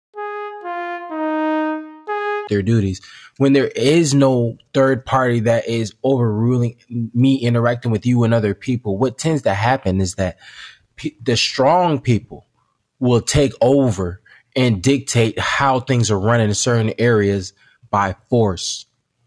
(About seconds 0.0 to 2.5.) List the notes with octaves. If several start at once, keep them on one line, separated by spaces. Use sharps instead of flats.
G#4
F4
D#4
G#4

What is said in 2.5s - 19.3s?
their duties, when there is no third party that is overruling me interacting with you and other people, what tends to happen is that the strong people will take over and dictate how things are run in certain areas by force.